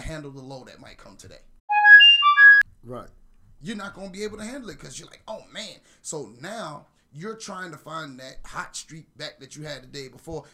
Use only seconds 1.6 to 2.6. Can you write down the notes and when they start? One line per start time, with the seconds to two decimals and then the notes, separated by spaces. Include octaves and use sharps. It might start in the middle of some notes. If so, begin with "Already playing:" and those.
1.70 G#5
1.84 G#6
2.00 F7
2.22 D6
2.37 G#6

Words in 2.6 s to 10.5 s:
Right. You're not to be able to handle it because you're like, oh man. So now you're trying to find that hot streak back that you had the day before.